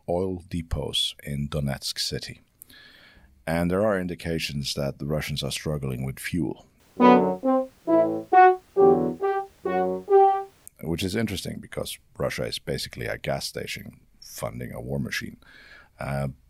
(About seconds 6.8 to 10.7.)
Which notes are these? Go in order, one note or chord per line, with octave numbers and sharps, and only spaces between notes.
F#2 D3 F#3 B3
C4
A2 E3 E4
F#4
E2 D3 F#3 G4
G4
F#2 F#3 F#4
G4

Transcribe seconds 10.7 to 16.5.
which is interesting because Russia is basically a gas station funding a war machine. Uh,